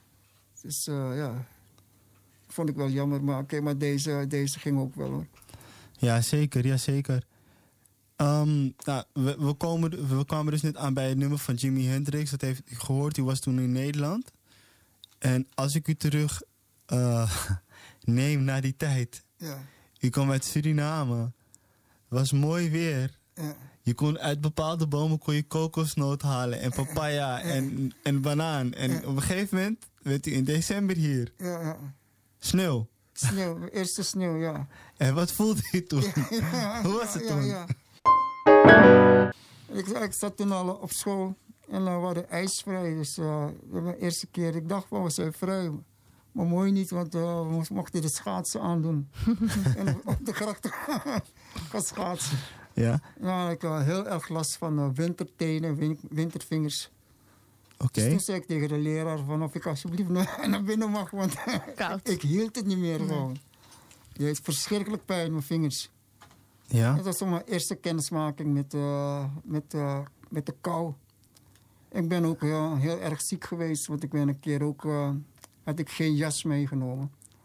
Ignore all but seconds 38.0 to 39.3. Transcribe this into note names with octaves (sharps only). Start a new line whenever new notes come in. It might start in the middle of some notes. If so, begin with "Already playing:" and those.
C6
D#4 G#4 C#5
D#1 G2 A#2 A3 F#6 G#6
G2 B2 B3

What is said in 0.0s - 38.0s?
Dus ja, vond ik wel jammer. Maar oké, maar deze, deze ging ook wel hoor. Ja, zeker. Ja, zeker. Ehm, nou, we, we, komen, we kwamen dus net aan bij het nummer van Jimi Hendrix. Dat heeft u gehoord. U was toen in Nederland. En als ik u terug eh, neem naar die tijd. Ja. U kwam uit Suriname. Het was mooi weer. Ja. Je kon uit bepaalde bomen kon je kokosnoot halen en papaya en, en banaan. En op een gegeven moment werd u in december hier. Ja, ja. Sneeuw. Sneeuw, eerste sneeuw, ja. En wat voelde u toen? Hoe was het toen? Ja,